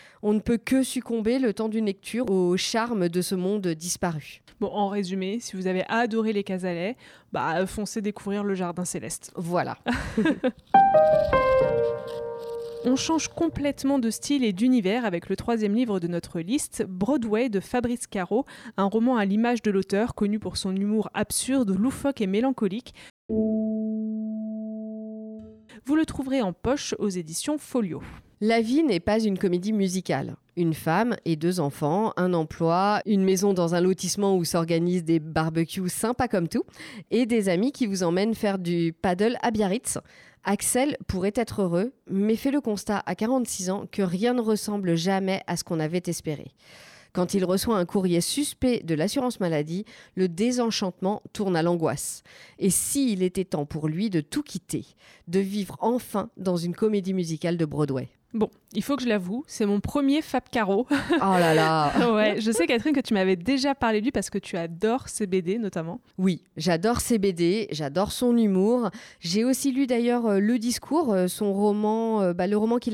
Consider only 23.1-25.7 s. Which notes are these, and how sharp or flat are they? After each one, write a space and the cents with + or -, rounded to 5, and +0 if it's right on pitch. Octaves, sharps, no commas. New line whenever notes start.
A3 -15